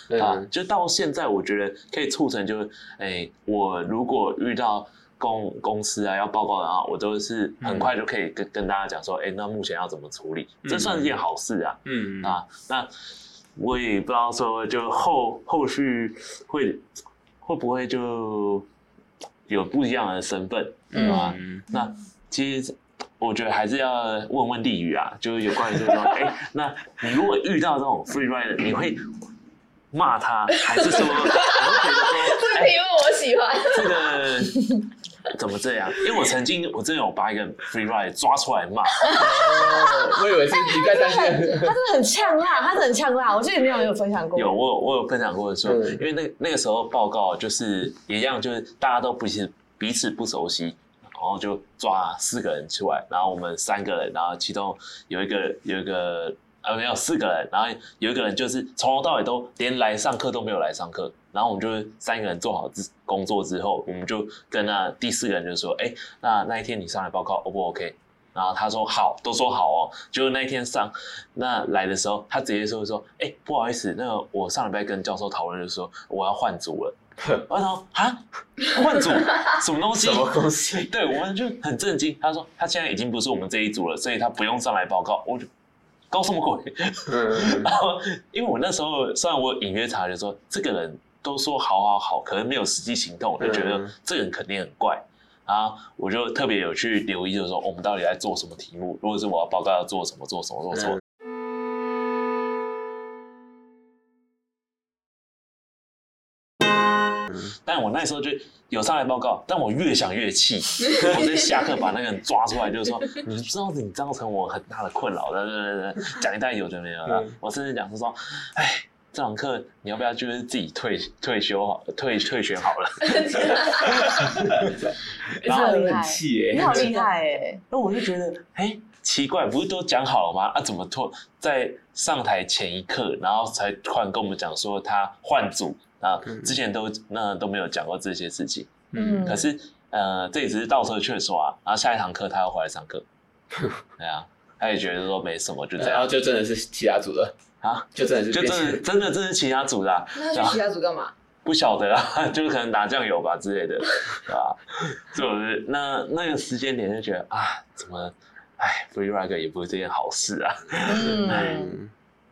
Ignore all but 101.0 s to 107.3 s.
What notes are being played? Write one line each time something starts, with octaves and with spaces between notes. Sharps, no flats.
B3 A4
G#3 C5 F#6 A#6